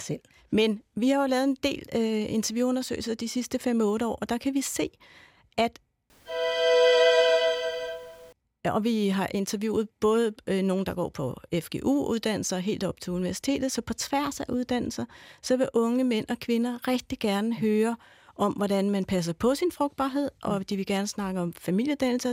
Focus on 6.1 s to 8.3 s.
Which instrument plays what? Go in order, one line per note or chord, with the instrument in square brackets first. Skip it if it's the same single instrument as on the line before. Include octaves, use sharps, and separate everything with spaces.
[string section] B4 E5 G6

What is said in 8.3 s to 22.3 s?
og vi har interviewet både øh, nogen, der går på FGU-uddannelser helt op til universitetet, så på tværs af uddannelser, så vil unge mænd og kvinder rigtig gerne høre om, hvordan man passer på sin frugtbarhed, og de vil gerne snakke om familiedannelser.